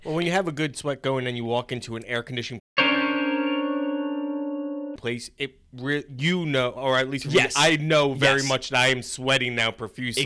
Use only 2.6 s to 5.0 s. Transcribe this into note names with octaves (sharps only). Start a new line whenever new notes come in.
C#4 D4 A#4 C5 C#5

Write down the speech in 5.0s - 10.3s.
place, it re- you know, or at least for me, Yes. I know very Yes. much that I am sweating now profusely.